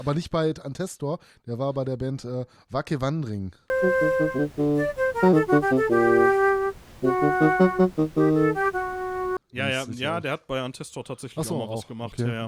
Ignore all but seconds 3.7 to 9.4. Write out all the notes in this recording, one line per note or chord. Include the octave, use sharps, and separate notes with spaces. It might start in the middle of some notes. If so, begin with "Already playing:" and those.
Already playing: C5
F#3
D#3
D#3
C3
D3
D3
D5
C5
A#4
F#3
D#3 A4
F#4
D3
G4
C3
A4
A#2 G4
C3 F#4
D3
D#3
F#3
F#3
D#3
D#3 G4
A4
G4
F#4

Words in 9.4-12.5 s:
Ja, ja, ja, der hat bei Antestor tatsächlich so, auch mal was gemacht. okay, Ja, ja.